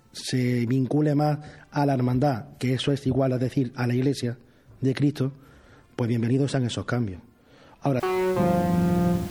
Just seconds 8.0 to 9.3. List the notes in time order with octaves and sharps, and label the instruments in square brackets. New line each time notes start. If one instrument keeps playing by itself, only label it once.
[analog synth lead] F#3
[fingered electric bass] D1 G1 G3 [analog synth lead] F3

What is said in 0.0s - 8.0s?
se vincule más a la hermandad, que eso es igual a decir a la iglesia de Cristo, pues bienvenidos sean esos cambios. Ahora,